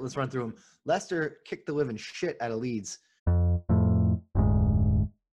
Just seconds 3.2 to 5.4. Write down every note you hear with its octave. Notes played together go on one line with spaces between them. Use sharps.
F2
F2 A2
F1 D2 G#2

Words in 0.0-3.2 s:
Let's run through them. Leicester kicked the living shit out of Leeds.